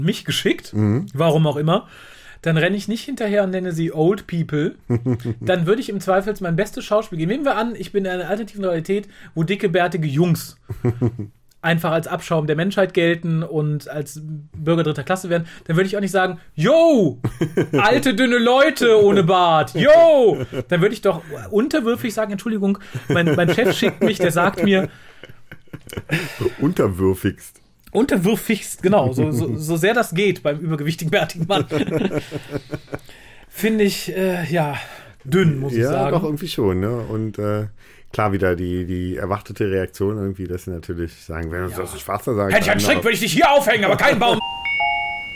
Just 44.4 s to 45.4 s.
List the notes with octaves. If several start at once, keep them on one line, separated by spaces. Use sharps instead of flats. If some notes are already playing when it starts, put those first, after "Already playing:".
Already playing: G5 A#5 F7
C#7
F5 G#5